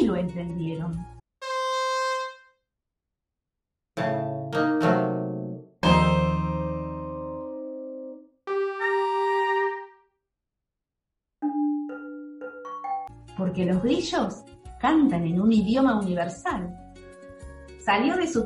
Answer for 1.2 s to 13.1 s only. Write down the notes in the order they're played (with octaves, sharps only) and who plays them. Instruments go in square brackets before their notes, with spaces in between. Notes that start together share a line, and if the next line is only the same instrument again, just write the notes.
[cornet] C5
[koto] A2 C#3 A5
A#3 D#4
C3 F#3 A3 A#3
[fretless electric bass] D#2 F3 [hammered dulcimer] C4 D5 [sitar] D#4 [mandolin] C5
[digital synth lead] G4
[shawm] A#5
[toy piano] D4
B4
B4
C#6
G5